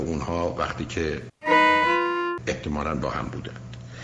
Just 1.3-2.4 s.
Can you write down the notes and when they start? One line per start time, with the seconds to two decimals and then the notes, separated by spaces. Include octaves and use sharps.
1.45 D#4 B4
1.87 F4